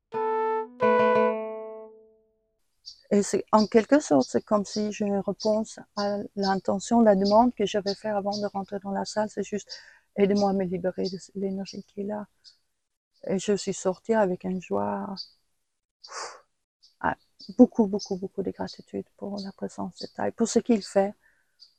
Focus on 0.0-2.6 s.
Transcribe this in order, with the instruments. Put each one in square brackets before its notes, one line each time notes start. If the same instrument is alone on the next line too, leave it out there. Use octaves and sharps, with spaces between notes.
[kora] B3 [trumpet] A4
[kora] A3 [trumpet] B4
[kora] A3
A3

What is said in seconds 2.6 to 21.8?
et c'est en quelque sorte, c'est comme si j'ai une réponse à l'intention, la demande que j'avais fait avant de rentrer dans la salle. C'est juste aidez-moi à me libérer de l'énergie qui est là. Et je suis sortie avec une joie beaucoup, beaucoup, beaucoup de gratitude pour la présence de Taille, pour ce qu'il fait